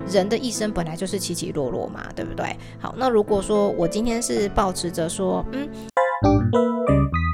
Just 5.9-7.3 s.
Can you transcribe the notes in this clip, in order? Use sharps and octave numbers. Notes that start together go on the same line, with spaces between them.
C5 F5 G#5 B5 A6
A1 G#2 D4 G4 D6
G2 A#2
A#3 B4 E5
C#2 C#3 G3 D5 D#5 D6
E2 D#6 B6